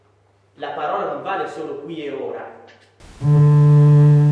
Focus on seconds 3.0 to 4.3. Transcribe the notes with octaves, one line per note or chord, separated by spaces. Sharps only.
D3